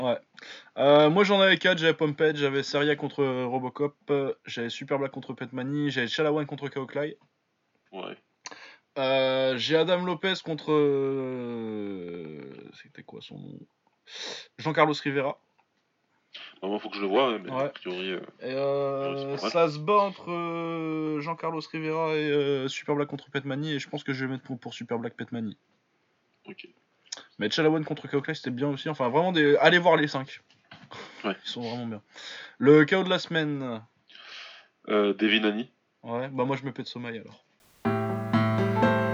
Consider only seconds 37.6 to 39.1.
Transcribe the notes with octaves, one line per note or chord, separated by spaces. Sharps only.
A2 G4
G3
A2
G3
A4
A2 C5